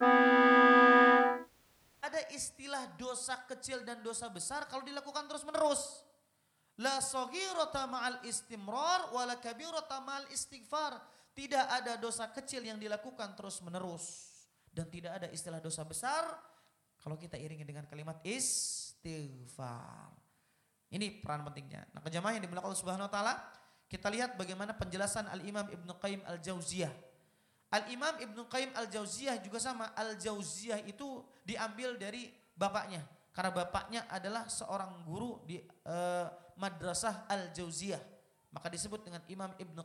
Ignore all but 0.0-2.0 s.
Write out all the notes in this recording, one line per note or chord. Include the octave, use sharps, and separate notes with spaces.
B3 C4 E4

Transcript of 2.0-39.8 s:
ada istilah dosa kecil dan dosa besar kalau dilakukan terus menerus. La sogirota ma'al istimrar wa la kabirota ma'al istighfar. Tidak ada dosa kecil yang dilakukan terus menerus. Dan tidak ada istilah dosa besar kalau kita iringi dengan kalimat istighfar. Ini peran pentingnya. Nah kejamaah yang dimulakan Allah Subhanahu Wa Taala, kita lihat bagaimana penjelasan Al Imam Ibnu Qayyim Al Jauziyah Al-Imam Ibnu Qayyim Al-Jauziyah juga sama. Al-Jauziyah itu diambil dari bapaknya. Karena bapaknya adalah seorang guru di uh, Madrasah Al-Jauziyah. Maka disebut dengan Imam Ibnu